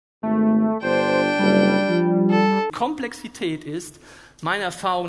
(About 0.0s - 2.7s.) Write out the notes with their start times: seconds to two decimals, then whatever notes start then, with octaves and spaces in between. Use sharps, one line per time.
0.23 G#1 A3
0.83 G1 D4 C5 G5
1.39 F#1 G3
1.89 F3
2.30 A4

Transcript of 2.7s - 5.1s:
Komplexität ist, meine Erfahrung